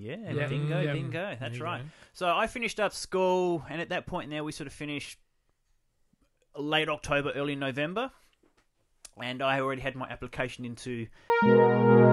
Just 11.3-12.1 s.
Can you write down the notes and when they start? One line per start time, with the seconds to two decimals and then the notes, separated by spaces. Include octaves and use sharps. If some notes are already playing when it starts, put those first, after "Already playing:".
Already playing: A#4
11.42 B2 G#3
11.89 B2 G#3